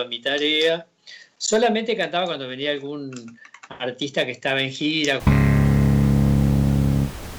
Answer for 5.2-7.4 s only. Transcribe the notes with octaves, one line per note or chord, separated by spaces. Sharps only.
C#2 G#2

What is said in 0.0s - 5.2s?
a mi tarea. Solamente cantaba cuando venía algún artista que estaba en gira,